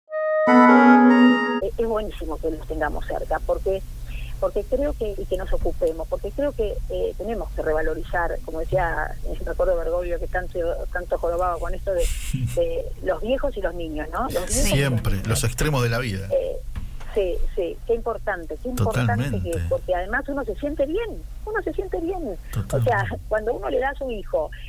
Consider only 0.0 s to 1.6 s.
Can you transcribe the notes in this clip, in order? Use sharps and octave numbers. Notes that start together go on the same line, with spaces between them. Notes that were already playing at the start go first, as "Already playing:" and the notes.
D#5
B3 A4 F#5 B5
C#4 G#4 A#4
A#5